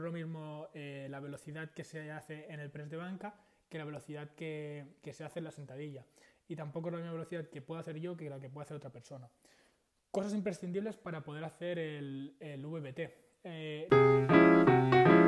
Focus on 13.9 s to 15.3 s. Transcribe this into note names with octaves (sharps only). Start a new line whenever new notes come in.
C3 G#4
F3 G#3 C#4 E4
C3 F#4
F#4
F3 G#3 C#4 E4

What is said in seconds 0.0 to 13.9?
lo mismo la velocidad que se hace en el press de banca que la velocidad que, se hace en la sentadilla. Y tampoco es la misma velocidad que puedo hacer yo que la que puede hacer otra persona. Cosas imprescindibles para poder hacer el, el VBT. Eh,